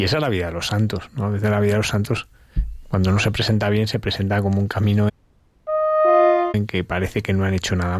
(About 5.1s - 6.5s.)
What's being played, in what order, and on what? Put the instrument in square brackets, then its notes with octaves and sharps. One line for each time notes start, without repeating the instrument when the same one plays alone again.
[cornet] D#5
[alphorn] F4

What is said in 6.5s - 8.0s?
en que parece que no han hecho nada